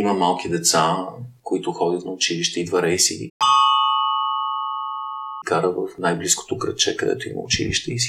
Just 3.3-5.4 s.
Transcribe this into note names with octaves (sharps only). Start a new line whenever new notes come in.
A5 C#6 D#6 F#7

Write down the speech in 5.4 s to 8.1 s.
кара в най-близкото градче, където има училище и си